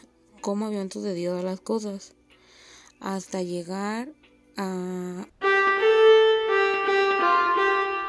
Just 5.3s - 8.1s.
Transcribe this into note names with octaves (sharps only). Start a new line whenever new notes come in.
G4
A4
G4
G4
F4
G4